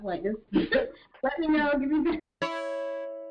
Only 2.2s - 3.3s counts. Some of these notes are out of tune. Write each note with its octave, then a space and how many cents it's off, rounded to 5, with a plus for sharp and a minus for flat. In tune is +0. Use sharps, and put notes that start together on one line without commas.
E4 +0 C#5 +0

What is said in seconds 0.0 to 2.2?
Like just let me know, give me